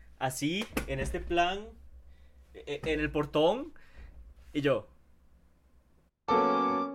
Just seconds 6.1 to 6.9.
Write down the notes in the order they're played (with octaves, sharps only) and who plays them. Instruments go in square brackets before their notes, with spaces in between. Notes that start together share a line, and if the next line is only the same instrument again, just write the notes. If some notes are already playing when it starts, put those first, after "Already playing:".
[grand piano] F#3 A#3 B3 [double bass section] C#4 [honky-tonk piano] A4 [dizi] D6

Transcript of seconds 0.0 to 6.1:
así, en este plan, e, e, en el portón. Y yo,